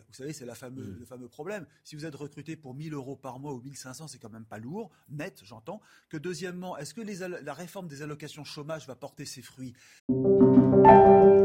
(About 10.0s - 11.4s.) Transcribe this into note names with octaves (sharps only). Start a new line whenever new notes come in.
C3
G3
C3
C3
G3
A5
G3 E5 G5
G3
G3